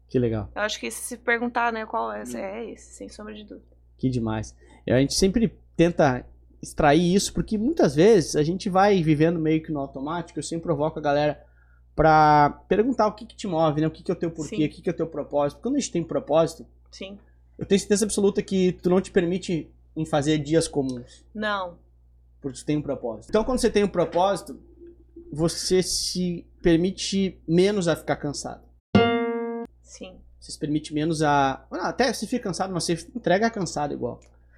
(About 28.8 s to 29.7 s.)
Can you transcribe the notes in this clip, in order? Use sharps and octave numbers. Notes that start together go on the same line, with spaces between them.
A#3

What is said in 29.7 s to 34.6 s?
Sim. Você se permite menos a. Até você fica cansado, mas você entrega cansado igual.